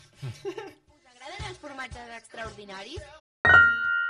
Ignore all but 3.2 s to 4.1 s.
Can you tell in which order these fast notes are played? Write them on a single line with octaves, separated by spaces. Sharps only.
A#6 F#6 F6